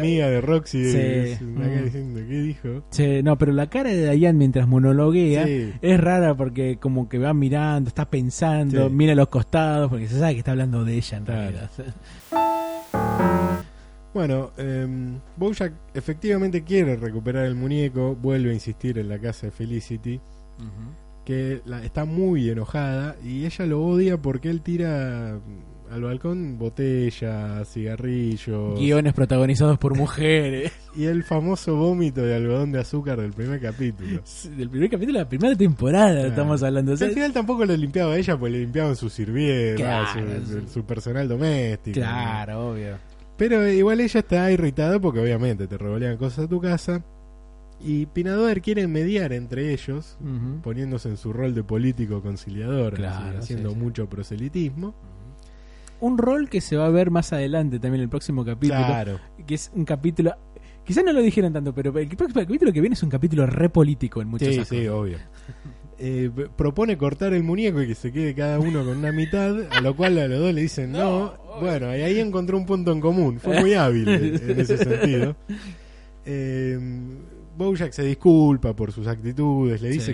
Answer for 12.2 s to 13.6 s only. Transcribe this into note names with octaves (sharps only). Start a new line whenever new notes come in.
E4 A5
D1
F2 F#3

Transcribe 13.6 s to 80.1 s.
Bueno, eh, Bojack efectivamente quiere recuperar el muñeco, vuelve a insistir en la casa de Felicity, que la- está muy enojada y ella lo odia porque él tira al balcón botellas, cigarrillos Guiones protagonizados por mujeres. y el famoso vómito de algodón de azúcar del primer capítulo. Del primer capítulo de la primera temporada Claro. estamos hablando. O sea, al final tampoco le limpiaba a ella, pues le limpiaban sus sirvientas, Claro, su, sí. su personal doméstico. claro, obvio. Pero igual ella está irritada porque obviamente te revolean cosas a tu casa. Y Pinadoer quiere mediar entre ellos, Ujú. poniéndose en su rol de político conciliador, Claro, así, haciendo sí, sí. mucho proselitismo. Un rol que se va a ver más adelante también en el próximo capítulo. Claro, Que es un capítulo. Quizás no lo dijeron tanto, pero el próximo capítulo que viene es un capítulo re político en muchos sí, aspectos. sí, obvio. Eh, propone cortar el muñeco y que se quede cada uno con una mitad, a lo cual a los dos le dicen no. Bueno, y ahí encontró un punto en común. Fue muy hábil en en ese sentido. Eh, Bojack se disculpa por sus actitudes, le dice Sí.